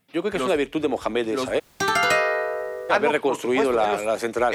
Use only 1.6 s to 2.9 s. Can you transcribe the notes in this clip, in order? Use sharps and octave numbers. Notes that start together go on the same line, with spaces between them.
G4
A4
F5
B4
D#5